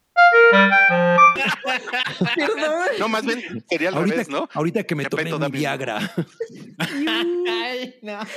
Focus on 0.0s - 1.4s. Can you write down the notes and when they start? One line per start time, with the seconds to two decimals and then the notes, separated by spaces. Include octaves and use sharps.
0.17 F5
0.33 A#4
0.52 G3
0.71 G5
0.90 F3
1.18 D6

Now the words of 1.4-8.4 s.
Perdón. No, más bien sería al ahorita, revés, ¿no? ahorita que me Gepetto, tomé mi Viagra. Ay, no.